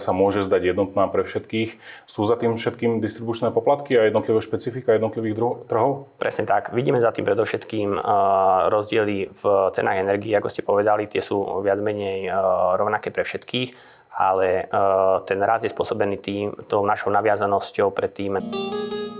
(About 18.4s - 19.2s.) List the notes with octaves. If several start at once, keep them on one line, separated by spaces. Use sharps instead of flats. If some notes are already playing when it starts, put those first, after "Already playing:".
Already playing: A#2 F3 G#3
G4
G#4
G#4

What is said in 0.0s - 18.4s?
sa môže zdať jednotná pre všetkých. Sú za tým všetkým distribučné poplatky a jednotlivé špecifika jednotlivých trhov? Presne tak. Vidíme za tým predovšetkým rozdiely v cenách energií, ako ste povedali, tie sú viac menej rovnaké pre všetkých ale e, ten rast je spôsobený tým, tou našou naviazanosťou predtým